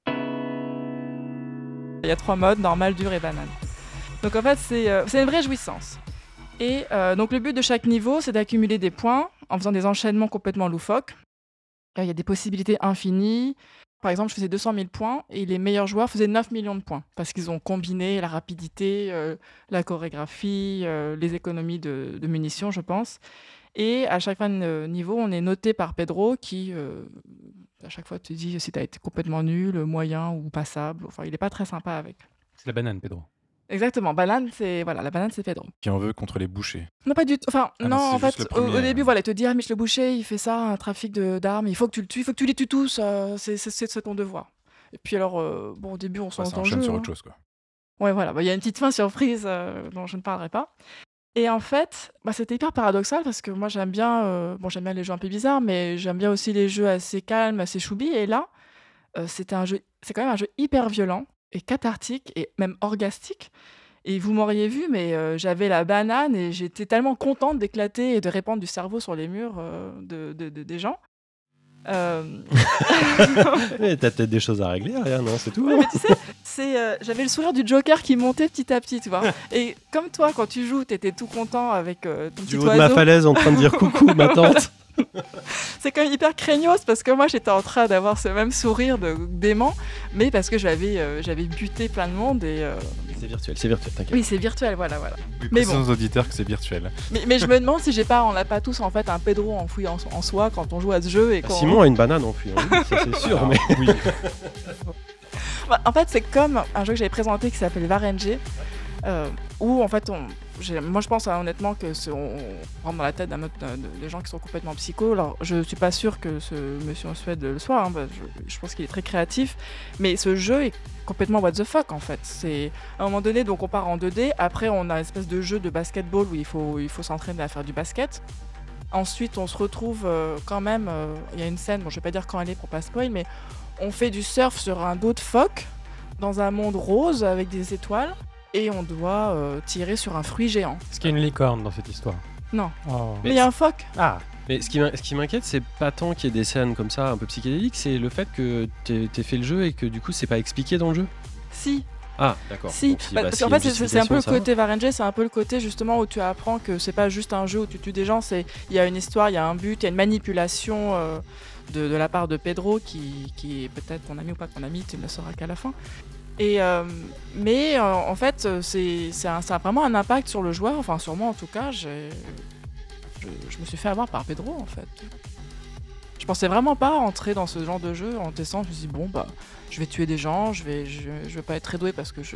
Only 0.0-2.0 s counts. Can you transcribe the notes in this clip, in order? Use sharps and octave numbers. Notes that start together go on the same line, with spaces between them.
C#3 B3 D#4 E4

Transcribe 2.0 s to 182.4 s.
Il y a trois modes, normal, dur et banane. Donc en fait c'est euh, une vraie jouissance. Et donc le but de chaque niveau c'est d'accumuler des points en faisant des enchaînements complètement loufoques. Euh, Il y a des possibilités infinies. Par exemple, je faisais 200 000 points et les meilleurs joueurs faisaient 9 millions de points parce qu'ils ont combiné la rapidité, euh, la chorégraphie, euh, les économies de, munitions, je pense. Et à chaque fin de niveau, on est noté par Pedro qui, à chaque fois, te dit si tu as été complètement nul, moyen ou passable. Enfin, il n'est pas très sympa avec. C'est la banane, Pedro. Exactement, banane, c'est voilà, la banane, c'est Pedro. Qui en veut contre les bouchers. Non, pas du tout. Enfin, Ah non, en fait, au- début, euh. voilà, il te dit, ah, Mich le boucher, il fait ça, un trafic de- d'armes, il faut que tu le tues, il faut que tu les tues tous, euh, c'est ton devoir. Et puis alors, euh, bon, au début, on se Ouais, enchaîne jeu. sur hein. autre chose, quoi. Ouais, voilà, bah, il y a une petite fin surprise euh, dont je ne parlerai pas. Et en fait, bah, c'était hyper paradoxal parce que moi, j'aime bien, bon, j'aime bien les jeux un peu bizarres, mais j'aime bien aussi les jeux assez calmes, assez choubi. Et là, c'était un jeu, c'est quand même un jeu hyper violent et cathartique et même orgastique. Et vous m'auriez vu, mais euh, j'avais la banane et j'étais tellement contente d'éclater et de répandre du cerveau sur les murs euh, de, de- de- des gens. Euh, T'as peut-être des choses à régler, rien, non C'est tout. Ouais, mais tu sais, c'est, euh, j'avais le sourire du Joker qui montait petit à petit, tu vois. Et comme toi, quand tu joues, t'étais tout content avec euh, ton Du petit haut de ma falaise en train de dire coucou, ma tante. C'est quand même hyper craignos parce que moi, j'étais en train d'avoir ce même sourire de dément, mais parce que j'avais, euh, j'avais buté plein de monde et euh, C'est virtuel, c'est virtuel, t'inquiète. oui, c'est virtuel, voilà, voilà. Mais Mais bon. aux auditeurs que c'est virtuel. Mais, mais je me demande si j'ai pas, on l'a pas tous en fait un Pedro enfoui en, en soi quand on joue à ce jeu et Ah, Simon a une banane en fui, hein, ça c'est sûr. Mais... oui. Bah, en fait, c'est comme un jeu que j'avais présenté qui s'appelle Varenge, euh, où en fait, on, moi je pense euh, honnêtement que c'est- on, rentre dans la tête d'un autre- des gens qui sont complètement psychos. Alors, je suis pas sûr que ce monsieur en Suède le soit, hein, je, pense qu'il est très créatif, mais ce jeu est complètement what the fuck en fait. C'est à un moment donné, donc on part en 2D, après on a une espèce de jeu de basketball où il faut, il faut s'entraîner à faire du basket. Ensuite, on se retrouve euh, quand même. euh, Il y a une scène, bon, je vais pas dire quand elle est pour pas spoil, mais on fait du surf sur un dos de phoque dans un monde rose avec des étoiles. Et on doit euh, tirer sur un fruit géant. Est-ce qu'il y a une licorne dans cette histoire? Non. Oh. Mais il y a un phoque. Ah, Mais ce qui m'in- ce qui m'inquiète, c'est pas tant qu'il y ait des scènes comme ça un peu psychédéliques, c'est le fait que t'aies fait le jeu et que du coup c'est pas expliqué dans le jeu. Si, Ah, d'accord. si. Bah, bah, parce qu'en a fait, c'est un peu le côté Varenge, c'est un peu le côté justement où tu apprends que c'est pas juste un jeu où tu tues des gens, c'est il y a une histoire, il y a un but, il y a une manipulation euh, de, de la part de Pedro qui, qui est peut-être ton ami ou pas ton ami, tu ne le sauras qu'à la fin. Euh, mais euh, en fait, c'est ça a vraiment un impact sur le joueur, enfin sur moi en tout cas. Je, me suis fait avoir par Pedro en fait. Je pensais vraiment pas entrer dans ce genre de jeu en testant. Je me suis dit, bon, bah, je vais tuer des gens, je vais, vais pas être très doué parce que je